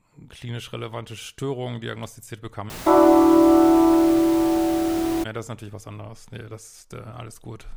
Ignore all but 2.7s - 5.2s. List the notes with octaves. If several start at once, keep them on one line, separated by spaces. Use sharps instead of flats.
D4 E4 F#4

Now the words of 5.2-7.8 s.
Ja, das ist natürlich was anderes. Nee, das ist äh, alles gut.